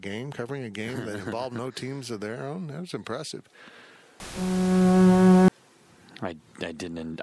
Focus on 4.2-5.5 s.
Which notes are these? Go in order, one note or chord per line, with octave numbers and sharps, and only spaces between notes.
F#3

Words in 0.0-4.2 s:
game, covering a game that involved no teams of their own? That was impressive.